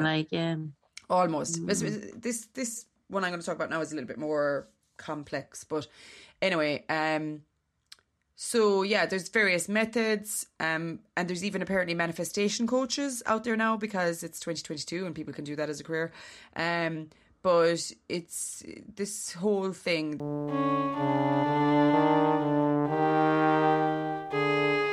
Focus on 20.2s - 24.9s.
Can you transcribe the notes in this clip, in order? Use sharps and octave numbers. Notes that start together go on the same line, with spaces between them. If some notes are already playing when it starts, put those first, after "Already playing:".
Already playing: D3
C#4
C#3 D4
D3
D#3
D3
D#3 G4
D3 G#4